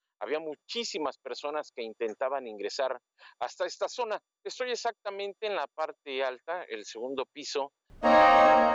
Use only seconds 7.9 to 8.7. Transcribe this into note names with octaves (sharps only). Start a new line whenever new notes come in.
A#3 C4 D#4 C#5 D#5 A#5